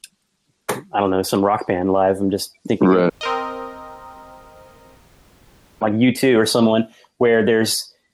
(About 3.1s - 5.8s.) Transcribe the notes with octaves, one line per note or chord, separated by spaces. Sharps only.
C4 A#4 D#5